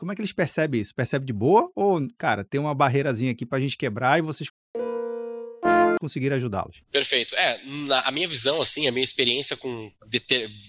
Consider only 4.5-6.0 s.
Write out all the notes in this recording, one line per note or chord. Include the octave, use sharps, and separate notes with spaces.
A#3 B4
F3 A3 D#4 F4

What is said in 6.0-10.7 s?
conseguirem ajudá-los? Perfeito. É, na, a minha visão, assim, a minha experiência com